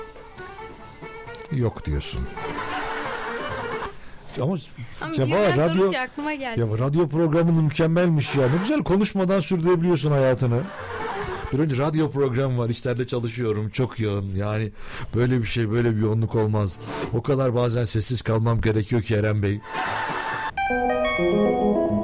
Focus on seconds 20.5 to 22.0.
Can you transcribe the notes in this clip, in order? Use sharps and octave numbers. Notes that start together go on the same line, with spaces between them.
G5
B3
D#5
C#6
F3
G#3
B3
G#3
E4
G#2